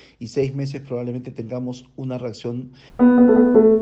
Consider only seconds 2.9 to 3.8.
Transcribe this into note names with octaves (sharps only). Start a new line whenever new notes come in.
B3
B3
A3
B3
A3